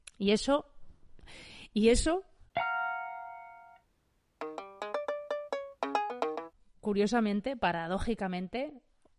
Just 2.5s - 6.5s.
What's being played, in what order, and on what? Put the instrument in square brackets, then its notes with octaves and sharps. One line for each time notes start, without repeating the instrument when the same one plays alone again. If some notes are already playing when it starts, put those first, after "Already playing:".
[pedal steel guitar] F5 F#5 A#5 F6
[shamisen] D#3
G3
G#3
D5
D5
D5
C#5
C#3
G#4
B3
D#3
E3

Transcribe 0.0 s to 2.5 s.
Y eso, y eso,